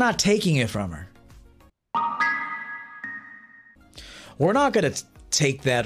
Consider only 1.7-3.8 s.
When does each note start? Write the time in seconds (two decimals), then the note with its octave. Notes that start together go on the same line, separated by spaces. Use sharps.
1.95 A#5 D6 D#6
2.20 D#6 G#6 B6 C7
3.04 A#6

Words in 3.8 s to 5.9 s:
We're not going to take that